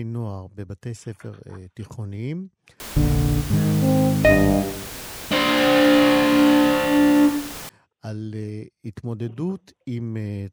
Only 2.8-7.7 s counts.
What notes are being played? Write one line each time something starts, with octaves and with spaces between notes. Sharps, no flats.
F1 A#1 D3
G#2 D#3
C4
G#1 G2 D#5
D4 C5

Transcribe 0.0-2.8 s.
נוער בבתי ספר uh, תיכוניים